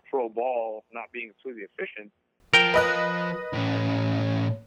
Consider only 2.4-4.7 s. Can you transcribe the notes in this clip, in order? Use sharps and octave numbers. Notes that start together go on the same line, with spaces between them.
F3 A#4 G5
B4 D#5 F#6
A2 C#4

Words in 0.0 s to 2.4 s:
throw a ball, not being completely efficient.